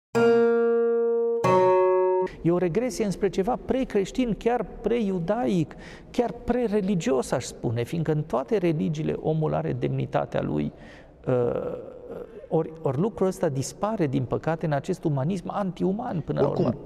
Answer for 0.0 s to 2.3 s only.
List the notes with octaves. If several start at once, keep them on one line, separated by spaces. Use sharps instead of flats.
A#3
F#3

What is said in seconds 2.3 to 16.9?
E o regresie înspre ceva pre-creștin, chiar pre-iudaic, chiar pre-religios, aș spune, fiindcă în toate religiile omul are demnitatea lui. Uh, ori, ori lucrul ăsta dispare, din păcate, în acest umanism anti-uman până Oricum, la urmă.